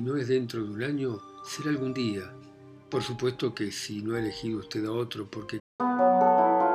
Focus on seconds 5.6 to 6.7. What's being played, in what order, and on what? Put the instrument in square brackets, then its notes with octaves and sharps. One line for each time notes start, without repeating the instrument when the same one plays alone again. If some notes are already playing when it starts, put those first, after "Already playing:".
[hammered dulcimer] B3
F#3
A4
E4
F4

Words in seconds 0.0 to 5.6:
no es dentro de un año, Será algún día. Por supuesto que si no ha elegido usted a otro, porque